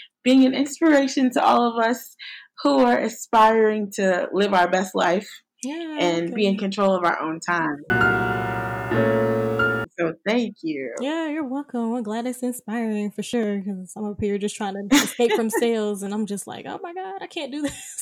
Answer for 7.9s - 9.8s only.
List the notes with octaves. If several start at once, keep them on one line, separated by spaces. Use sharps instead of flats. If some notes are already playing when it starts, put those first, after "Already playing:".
Already playing: C2 A#2 F#3 F#6
F6
A#2 A3 C#4
F6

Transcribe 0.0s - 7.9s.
being an inspiration to all of us who are aspiring to live our best life yeah, and okay. be in control of our own time.